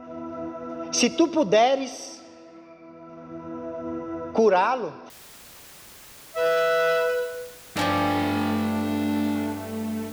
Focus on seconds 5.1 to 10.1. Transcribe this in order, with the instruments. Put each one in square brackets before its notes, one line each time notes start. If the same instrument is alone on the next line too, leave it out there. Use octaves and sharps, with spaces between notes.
[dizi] B4 [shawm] E5
[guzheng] G2 F3 G3 [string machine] A3 [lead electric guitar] D4 G#5